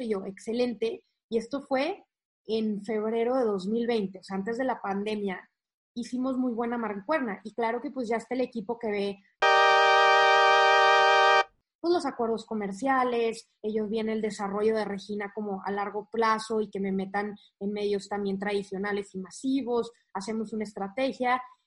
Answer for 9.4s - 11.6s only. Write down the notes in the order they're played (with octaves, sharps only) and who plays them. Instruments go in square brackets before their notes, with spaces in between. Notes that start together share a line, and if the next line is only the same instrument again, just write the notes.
[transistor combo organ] G4 A#4 D5 D#5 G5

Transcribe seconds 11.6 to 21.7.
pues, los acuerdos comerciales, ellos ven el desarrollo de Regina como a largo plazo y que me metan en medios también tradicionales y masivos, hacemos una estrategia